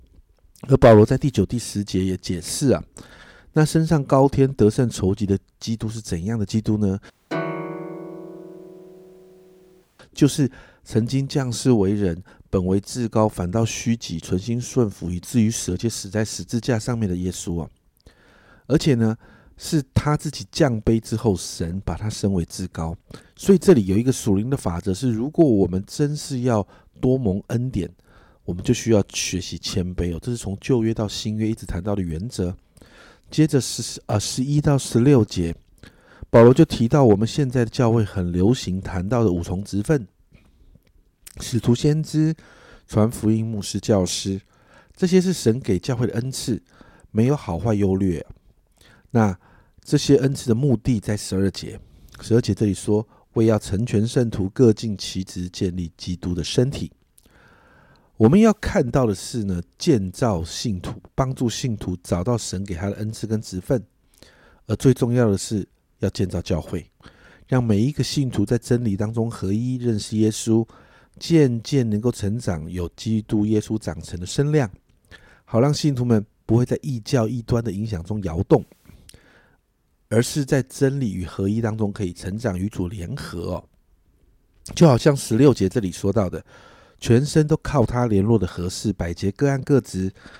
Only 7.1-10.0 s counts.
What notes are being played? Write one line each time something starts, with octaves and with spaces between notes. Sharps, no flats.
D#3 E3 F#3 D4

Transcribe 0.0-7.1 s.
而保罗在第九、第十节也解释啊，那身上高天得胜仇敌的基督是怎样的基督呢？